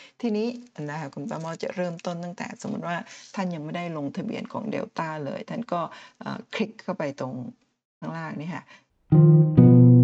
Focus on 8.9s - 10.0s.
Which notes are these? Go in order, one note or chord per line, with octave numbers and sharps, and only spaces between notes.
D#3 F3
B2 F3 B3